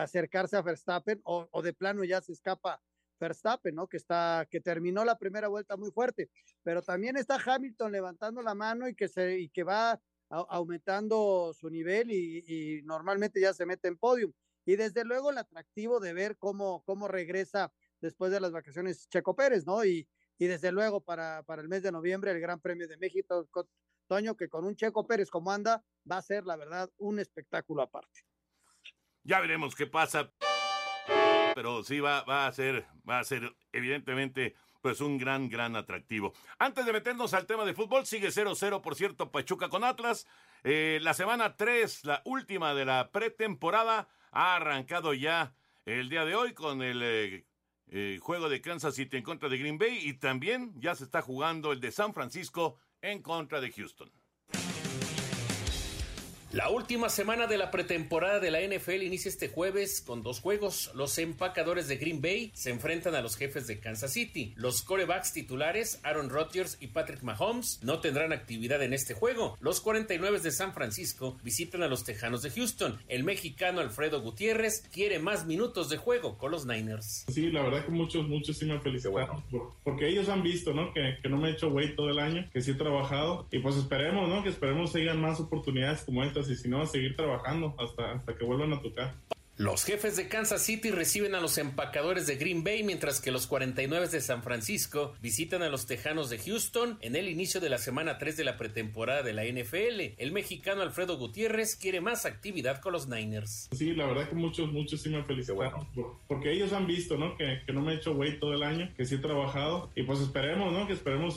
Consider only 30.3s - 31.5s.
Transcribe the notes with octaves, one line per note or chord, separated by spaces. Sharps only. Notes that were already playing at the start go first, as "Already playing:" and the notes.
D5 G5
E4 F#4 G#4 A4 D5